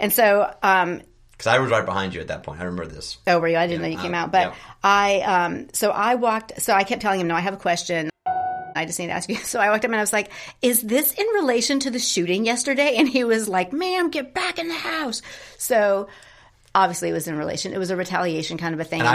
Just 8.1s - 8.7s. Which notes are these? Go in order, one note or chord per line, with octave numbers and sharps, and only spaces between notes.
F#5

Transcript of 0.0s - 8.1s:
And so, um, Because I was right behind you at that point. I remember this. Oh, were you? I didn't Yeah, know you came uh, out, but yeah. I um so I walked so I kept telling him no I have a question